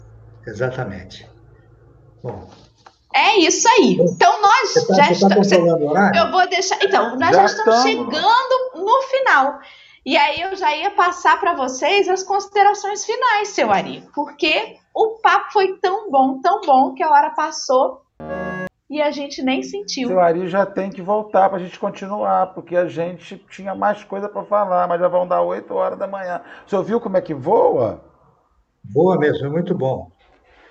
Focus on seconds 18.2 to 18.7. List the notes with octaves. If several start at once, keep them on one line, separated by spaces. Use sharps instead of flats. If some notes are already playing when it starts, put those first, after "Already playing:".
Already playing: D#2
F#3 C#5